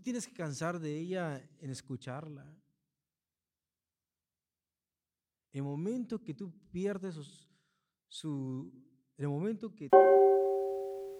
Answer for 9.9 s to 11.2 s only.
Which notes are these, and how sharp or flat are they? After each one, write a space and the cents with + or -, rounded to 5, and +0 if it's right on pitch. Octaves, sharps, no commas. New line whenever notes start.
G4 +0 C#5 -15 F#5 +45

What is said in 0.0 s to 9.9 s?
tienes que cansar de ella en escucharla. El momento que tú pierdes el momento que